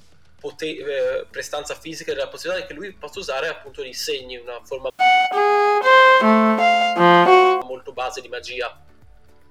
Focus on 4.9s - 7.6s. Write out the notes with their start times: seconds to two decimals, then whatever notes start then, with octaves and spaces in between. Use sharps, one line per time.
5.01 F#5
5.34 G#4
5.83 C5
6.24 A3
6.60 F5
6.98 F3
7.28 F#4